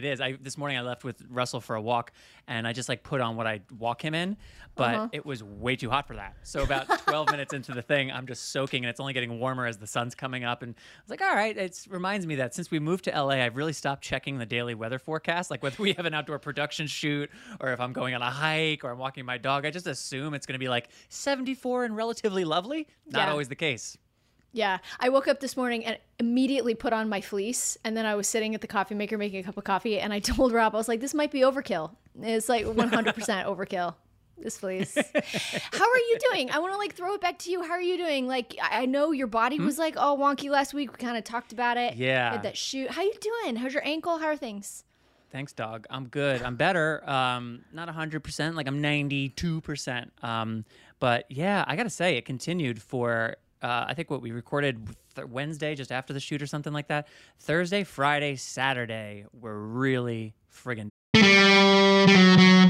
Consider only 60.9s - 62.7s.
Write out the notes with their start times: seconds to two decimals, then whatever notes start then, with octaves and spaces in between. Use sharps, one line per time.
61.15 A3
61.22 G3
62.07 G3
62.15 F#3
62.38 F#3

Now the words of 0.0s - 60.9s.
is. I this morning I left with Russell for a walk and I just like put on what I walk him in, but Uh-huh. it was way too hot for that. So about 12 minutes into the thing, I'm just soaking and it's only getting warmer as the sun's coming up and I was like, "All right, it reminds me that since we moved to LA, I've really stopped checking the daily weather forecast, like whether we have an outdoor production shoot or if I'm going on a hike or I'm walking my dog. I just assume it's going to be like 74 and relatively lovely. Not Yeah. always the case. Yeah, I woke up this morning and immediately put on my fleece, and then I was sitting at the coffee maker making a cup of coffee, and I told Rob, I was like, "This might be overkill. It's like 100% overkill." This fleece. How are you doing? I want to like throw it back to you. How are you doing? Like, I know your body was like all wonky last week. We kind of talked about it. Hmm? Yeah. That shoot. How you doing? How's your ankle? How are things? Thanks, dog. I'm good. I'm better. Um, not 100%, like I'm 92%. Um, but yeah, I got to say, it continued for, uh, I think what we recorded th- Wednesday, just after the shoot or something like that. Thursday, Friday, Saturday were really friggin'